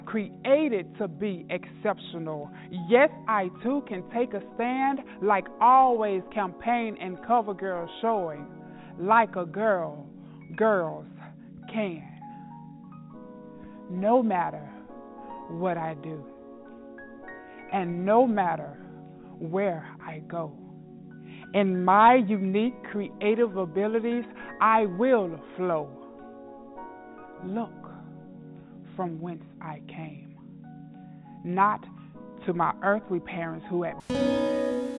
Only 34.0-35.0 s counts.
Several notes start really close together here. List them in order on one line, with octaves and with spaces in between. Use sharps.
B3 C#4 D#4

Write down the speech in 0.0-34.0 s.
created to be exceptional. Yes, I too can take a stand, like always, campaign and cover girls showing, like a girl, girls can. no matter what I do, and no matter where I go. In my unique creative abilities, I will flow. Look from whence I came, not to my earthly parents who at